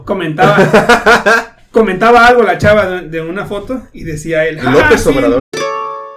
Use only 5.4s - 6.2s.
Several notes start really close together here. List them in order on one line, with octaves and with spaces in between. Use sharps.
A4 D6 C#5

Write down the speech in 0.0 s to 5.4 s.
comentaba, comentaba algo la chava de, de una foto y decía él, "Ah, López sí, Obrador".